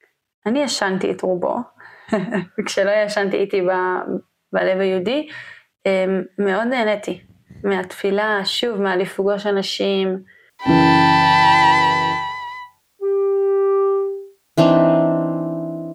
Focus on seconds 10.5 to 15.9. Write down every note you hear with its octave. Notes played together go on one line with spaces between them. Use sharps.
F#2 C#3 E3 G5 A5 B5
G4
E3 C4 D4 D#4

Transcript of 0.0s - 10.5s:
אני ישנתי את רובו, וכשלא ישנתי איתי בלב היהודי, אמ, מאוד נהניתי. מהתפילה, שוב, מהלפגוש אנשים,